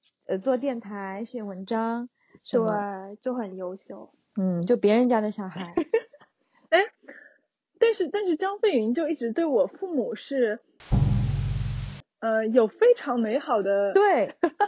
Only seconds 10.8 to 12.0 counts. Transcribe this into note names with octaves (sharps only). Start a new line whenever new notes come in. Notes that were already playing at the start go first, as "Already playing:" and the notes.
G1 A#2 C#3 G3